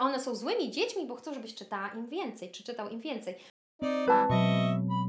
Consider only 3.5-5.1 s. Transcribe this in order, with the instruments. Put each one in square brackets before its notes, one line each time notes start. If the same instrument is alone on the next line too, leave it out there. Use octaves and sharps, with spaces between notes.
[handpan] C4 [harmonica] D#4 D5
[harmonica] E3 G3 [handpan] G#3 [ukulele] B4 A5
[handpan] B2 F#3 [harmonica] D#5 E5 C#6
[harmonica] B5